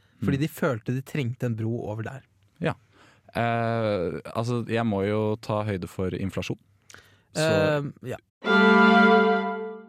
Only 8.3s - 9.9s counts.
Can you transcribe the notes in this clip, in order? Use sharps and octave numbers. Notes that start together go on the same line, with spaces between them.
G3 A3 G4 A4 F5 B5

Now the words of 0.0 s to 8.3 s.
fordi Mm. de følte de trengte en bro over der. Eh, altså, jeg må jo ta høyde for inflasjon. Så Eh, ja.